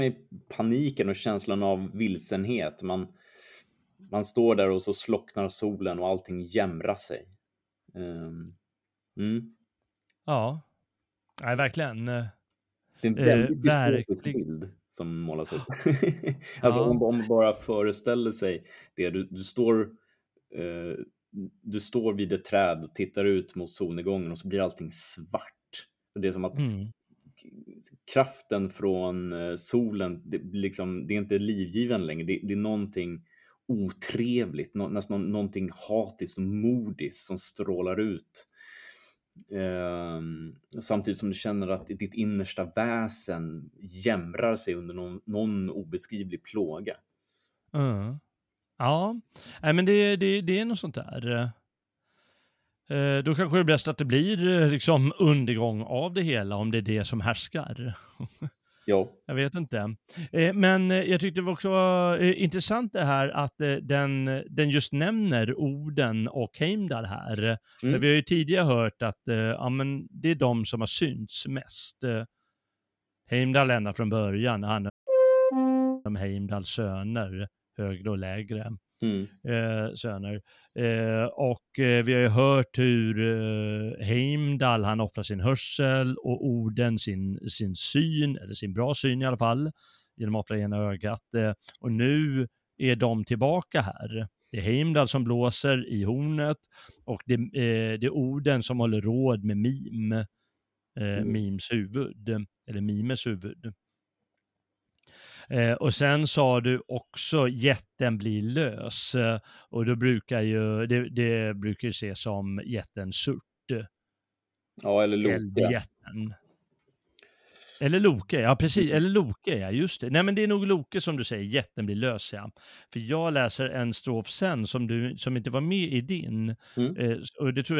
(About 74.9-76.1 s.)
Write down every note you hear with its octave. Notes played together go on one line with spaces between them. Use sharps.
C5
C4